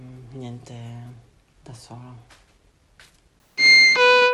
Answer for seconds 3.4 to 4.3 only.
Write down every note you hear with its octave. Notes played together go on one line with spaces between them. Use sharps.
C7
B4